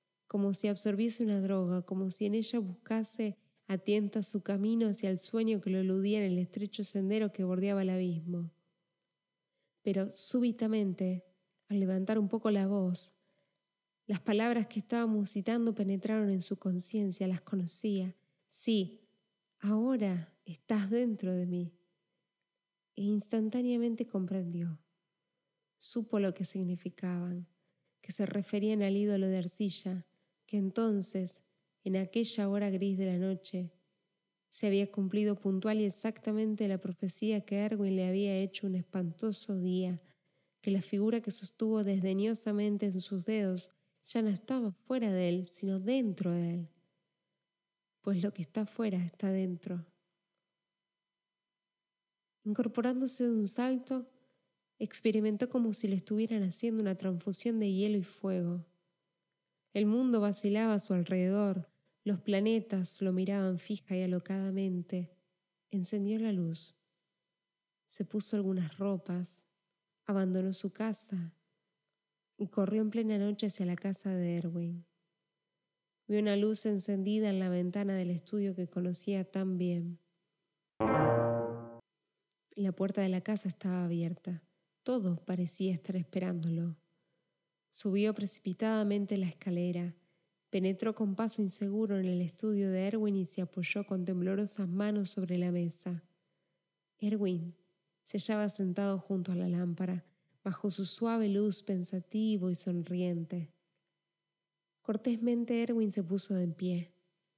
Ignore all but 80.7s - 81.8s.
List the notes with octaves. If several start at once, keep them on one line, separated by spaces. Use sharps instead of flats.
A2
C4
D#3
A#2